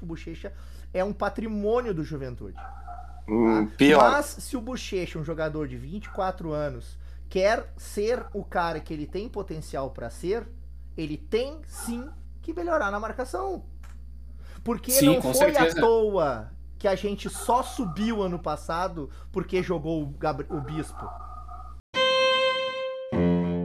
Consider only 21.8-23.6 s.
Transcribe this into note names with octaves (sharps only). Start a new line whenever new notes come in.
C5
F2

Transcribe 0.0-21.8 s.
que o Bochecha é um patrimônio do Juventude. Hum, tá? pior. Mas se o Bochecha, um jogador de 24 anos, quer ser o cara que ele tem potencial pra ser, ele tem sim que melhorar na marcação. Porque Sim, não foi certeza. à toa que a gente só subiu ano passado porque jogou o, Gabri- o Bispo.